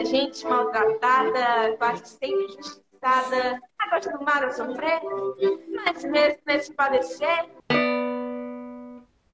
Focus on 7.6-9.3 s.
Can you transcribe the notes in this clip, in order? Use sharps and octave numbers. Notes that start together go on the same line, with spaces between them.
B3 D5